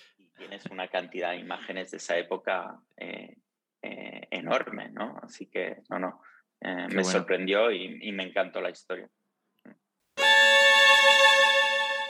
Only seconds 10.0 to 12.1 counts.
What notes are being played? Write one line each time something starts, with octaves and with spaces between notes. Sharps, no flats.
C#5 A5